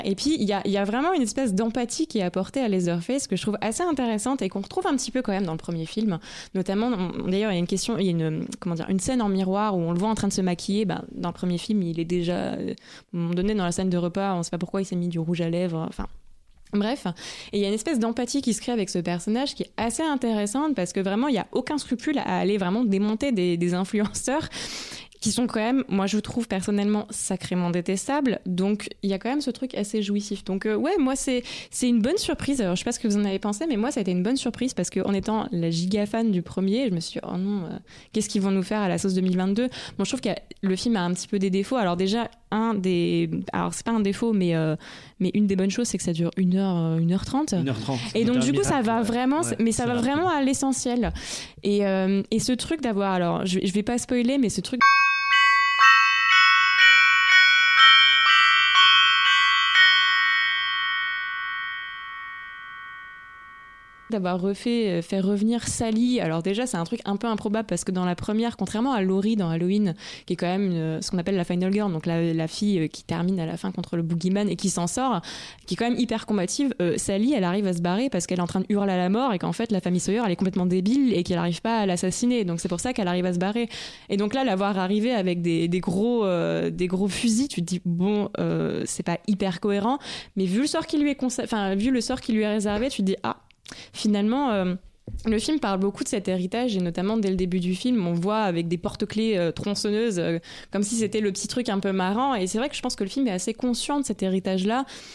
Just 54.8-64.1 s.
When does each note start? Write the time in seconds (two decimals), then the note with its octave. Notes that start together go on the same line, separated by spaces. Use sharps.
54.81 C#6 G6 C#7
55.31 G6 B6 F#7
55.79 C#6 E6 G6 A#6 E7
56.29 F#6 C#7 F#7
56.78 F#6 A#6 D7 F#7
57.27 F#6 A#6 C#7 F#7
57.77 E6 G6 A#6 D7 G7
58.26 D6 G6 B6 F#7
58.75 C#6 F#6 C#7 G7
59.25 G6 B6 F#7
59.75 F#6 A#6 C#7 G7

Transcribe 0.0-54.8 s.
Et puis, il y a, y a vraiment une espèce d'empathie qui est apportée à Leatherface que je trouve assez intéressante et qu'on retrouve un petit peu quand même dans le premier film. Notamment, d'ailleurs, il y a une question, il y a une, comment dire, une scène en miroir où on le voit en train de se maquiller. Ben, dans le premier film, il est déjà, euh, à un moment donné, dans la scène de repas, on sait pas pourquoi il s'est mis du rouge à lèvres. Enfin, Bref, et il y a une espèce d'empathie qui se crée avec ce personnage qui est assez intéressante parce que vraiment, il n'y a aucun scrupule à aller vraiment démonter des, des influenceurs qui sont quand même, moi je trouve personnellement sacrément détestables. Donc il y a quand même ce truc assez jouissif. Donc euh, ouais, moi c'est c'est une bonne surprise. Alors je sais pas ce que vous en avez pensé, mais moi ça a été une bonne surprise parce que en étant la giga fan du premier, je me suis dit, oh non, euh, qu'est-ce qu'ils vont nous faire à la sauce 2022 Bon, je trouve que le film a un petit peu des défauts. Alors déjà un des, alors c'est pas un défaut, mais euh, mais une des bonnes choses c'est que ça dure une heure, euh, une heure trente. 1h30. Et donc du coup ça va vraiment, Ouais, mais ça va rapide. vraiment à l'essentiel. Et, euh, et ce truc d'avoir, alors je, je vais pas spoiler, mais ce truc